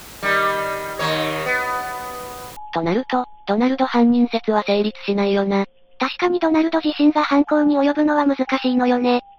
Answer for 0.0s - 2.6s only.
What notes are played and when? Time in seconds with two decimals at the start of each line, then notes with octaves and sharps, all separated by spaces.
0.23 D#3 G3
0.99 D#2 D#3 C#5
1.46 B3